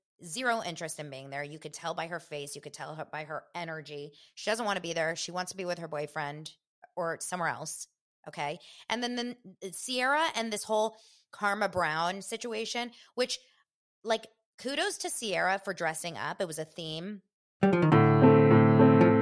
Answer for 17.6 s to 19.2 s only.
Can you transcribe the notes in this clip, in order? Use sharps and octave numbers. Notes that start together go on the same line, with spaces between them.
G3
F3
D#3
A2 D3
A3 C4
A2
A3 C4
F3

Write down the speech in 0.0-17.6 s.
zero interest in being there. You could tell by her face, you could tell her by her energy. She doesn't want to be there. She wants to be with her boyfriend or somewhere else. Okay. And then then uh, Ciara and this whole Karma Brown situation, which like kudos to Ciara for dressing up. It was a theme.